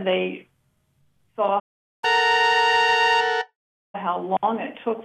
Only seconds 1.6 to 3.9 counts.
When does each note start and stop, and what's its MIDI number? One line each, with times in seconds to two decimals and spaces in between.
2.04 3.41 69
2.04 3.41 70
2.04 3.41 78
2.04 3.20 82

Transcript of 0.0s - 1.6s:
they saw